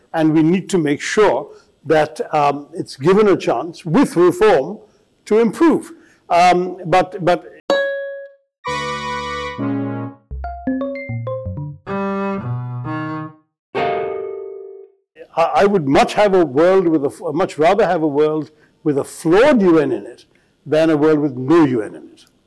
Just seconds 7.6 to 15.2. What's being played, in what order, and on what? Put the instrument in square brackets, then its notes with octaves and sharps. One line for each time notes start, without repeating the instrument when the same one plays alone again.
[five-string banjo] C#5
[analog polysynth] D2 B4 B5 C#6 D6 A#6
A#2 G#3 C#4
[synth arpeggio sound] C2
F5
C4
C#5
C7
A#2
C5
F#2
D3
[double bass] G3
B2
D#3
[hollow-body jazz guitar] F#4 G4 A4 A#4 D#5 F5